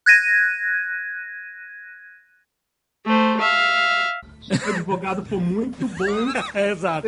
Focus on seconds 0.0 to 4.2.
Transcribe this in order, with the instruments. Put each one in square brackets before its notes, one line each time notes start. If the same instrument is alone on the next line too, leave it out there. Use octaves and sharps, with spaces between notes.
[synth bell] F#6 G#6 A#6 D#7
[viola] A3 C5
E5 F5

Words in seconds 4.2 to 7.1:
se o advogado for muito bom, É, exato.